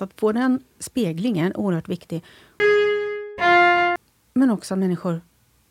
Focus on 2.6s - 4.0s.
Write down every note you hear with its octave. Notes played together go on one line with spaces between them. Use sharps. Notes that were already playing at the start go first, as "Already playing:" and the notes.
Already playing: G#4
F4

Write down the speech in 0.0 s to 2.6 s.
Att få den speglingen, oerhört viktig.